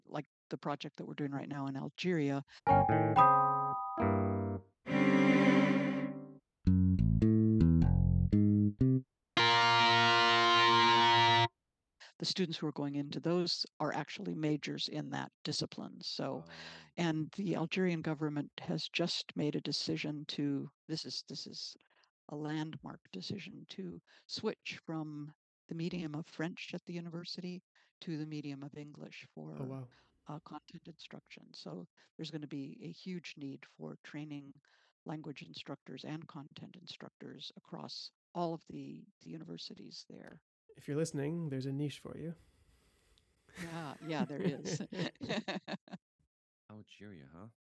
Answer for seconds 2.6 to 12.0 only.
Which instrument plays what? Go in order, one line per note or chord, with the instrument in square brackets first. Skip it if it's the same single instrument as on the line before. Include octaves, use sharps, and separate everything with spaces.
[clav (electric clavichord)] G1 C#4 A#4 [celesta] G5 G#5
[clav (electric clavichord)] A2 D#3
[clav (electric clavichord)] C#3 C4 C5 [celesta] G5 B5 D#6
[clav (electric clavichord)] G2 A#3 E4
[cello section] D3 G3 C4 C#4
[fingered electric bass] F#2
A1
A2
E2
F1
G#2
C3
[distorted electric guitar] F4 A#4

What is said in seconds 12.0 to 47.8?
the students who are going into those are actually majors in that discipline. So Um, and the Algerian government has just made a decision to this is this is a landmark decision to switch from the medium of French at the university to the medium of English for oh wow uh, content instruction. So there's going to be a huge need for training language instructors and content instructors across all of the, the universities there. if you're listening there's a niche for you Yeah, yeah, there is. Algeria, huh?